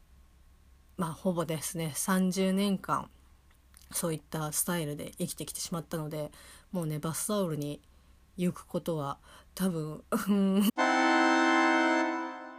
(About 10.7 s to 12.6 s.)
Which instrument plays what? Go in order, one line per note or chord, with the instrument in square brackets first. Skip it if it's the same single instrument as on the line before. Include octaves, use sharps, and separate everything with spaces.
[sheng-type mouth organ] C4 D#4 E4 F#5 A5 C6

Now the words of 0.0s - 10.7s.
まあほぼですね30年間 そういったスタイルで生きてきてしまったのでもうねバスタオルに行くことは多分